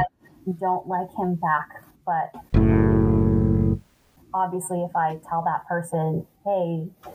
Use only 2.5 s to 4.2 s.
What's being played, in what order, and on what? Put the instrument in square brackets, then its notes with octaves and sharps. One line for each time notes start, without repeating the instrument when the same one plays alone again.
[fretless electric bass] F#1 A2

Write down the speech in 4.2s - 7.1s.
obviously, if I tell that person, hey,